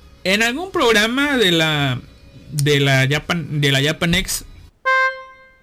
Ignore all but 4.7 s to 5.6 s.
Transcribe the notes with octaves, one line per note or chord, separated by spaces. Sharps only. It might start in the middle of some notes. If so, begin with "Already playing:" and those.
C5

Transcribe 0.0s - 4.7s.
en algún programa de la de la Japan de la Japanex